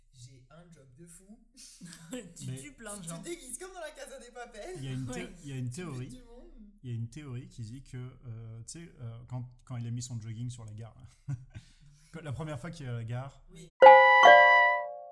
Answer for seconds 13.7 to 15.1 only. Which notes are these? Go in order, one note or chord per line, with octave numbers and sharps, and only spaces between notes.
C5 G#5 B5
D5 F5 C#6